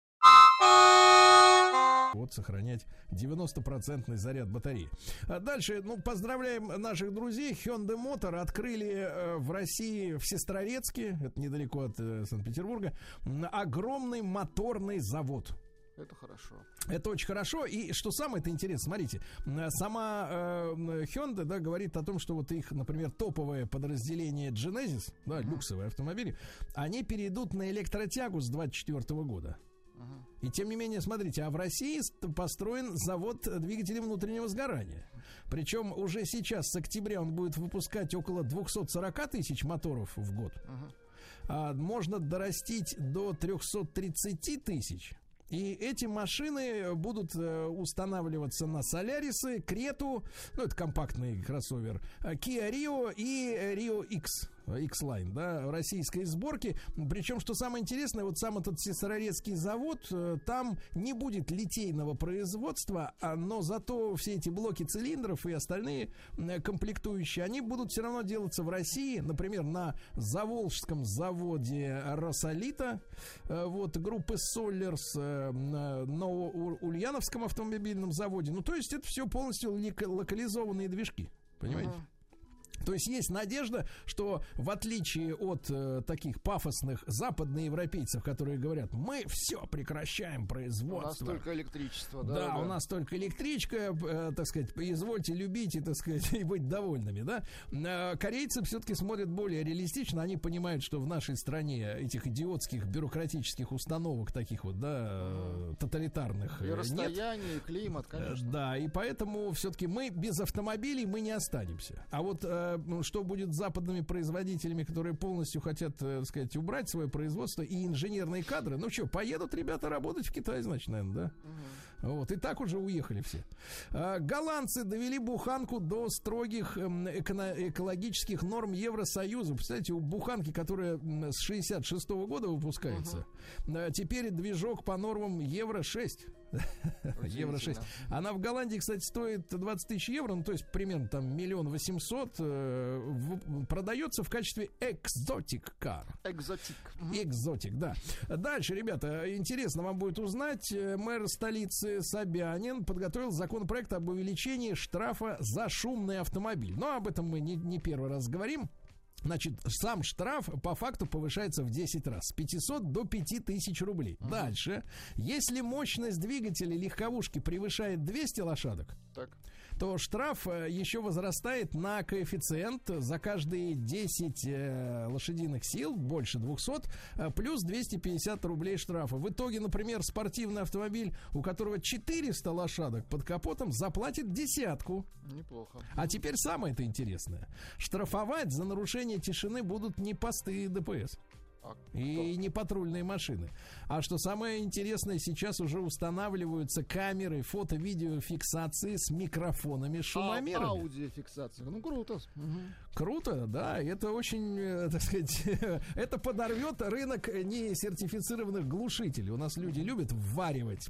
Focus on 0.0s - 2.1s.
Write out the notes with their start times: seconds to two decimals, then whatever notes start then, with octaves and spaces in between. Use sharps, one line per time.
0.24 C6 D#6 E6
0.62 F#4 D#5 G#5
1.73 C4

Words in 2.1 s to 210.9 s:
вот сохранять 90% заряд батареи. А дальше, ну, поздравляем наших друзей. Hyundai Motor открыли э, в России, в Сестрорецке, это недалеко от э, Санкт-Петербурга, огромный моторный завод. Это хорошо. Это очень хорошо. И что самое это интересно, смотрите, м, сама э, Hyundai, да, говорит о том, что вот их, например, топовое подразделение Genesis, да, люксовые автомобили, они перейдут на электротягу с 24 года. И тем не менее, смотрите, а в России ст- построен завод двигателей внутреннего сгорания. Причем уже сейчас, с октября, он будет выпускать около 240 тысяч моторов в год. А можно дорастить до 330 тысяч. И эти машины будут э, устанавливаться на Солярисы, Крету, ну это компактный кроссовер, э, Kia Rio и э, Rio X. X-Line, да, российской сборки. Причем, что самое интересное, вот сам этот Сестрорецкий завод, э, там не будет литейного производства, а, но зато все эти блоки цилиндров и остальные комплектующие, они будут все равно делаться в России, например, на Заволжском заводе Росолита, э, вот, группы Соллерс, э, на Новоульяновском автомобильном заводе. Ну, то есть это все полностью локализованные движки, понимаете? То есть есть надежда, что в отличие от э, таких пафосных западноевропейцев, которые говорят, мы все прекращаем У нас производство. только электричество, Да, да. у нас только электричка, э, так сказать, извольте любить и, так сказать, и быть довольными, да. Э, корейцы все-таки смотрят более реалистично, они понимают, что в нашей стране этих идиотских бюрократических установок таких вот, да, э, тоталитарных И э, нет. расстояние, и климат, Э, конечно. Да, и поэтому все-таки мы без автомобилей мы не останемся. А вот э, что будет с западными производителями, которые полностью хотят, э, так сказать, убрать свое производство и инженерные кадры, ну что, поедут ребята работать в Китай, значит, наверное, да? Вот, и так уже уехали все. А, голландцы довели буханку до строгих эм, эко- экологических норм Евросоюза. Представляете, у буханки, которая с 66 года выпускается, э, теперь движок по нормам Евро-6. Евро-6. Она в Голландии, кстати, стоит 20 тысяч евро, ну, то есть примерно там миллион восемьсот. Э, в- продается в качестве экзотик кар. Экзотик. Экзотик, да. Дальше, ребята, интересно вам будет узнать. э, Мэр столицы Собянин подготовил законопроект об увеличении штрафа за шумный автомобиль. Но об этом мы не, не первый раз говорим. Значит, сам штраф по факту повышается в 10 раз. С 500 до 5000 рублей. Дальше. Если мощность двигателя легковушки превышает 200 лошадок, Так. то штраф э, еще возрастает на коэффициент за каждые 10 э, лошадиных сил, больше 200, э, плюс 250 рублей штрафа. В итоге, например, спортивный автомобиль, у которого 400 лошадок под капотом, заплатит десятку. Неплохо. А теперь самое это интересное. Штрафовать за нарушение тишины будут не посты ДПС. А И не патрульные машины. А что самое интересное, сейчас уже устанавливаются камеры фото-видеофиксации с микрофонами, шумомерами. А, аудиофиксация. Ну, круто. Мгм. Круто, да, это очень, э, так сказать, это подорвет рынок несертифицированных глушителей. У нас люди любят вваривать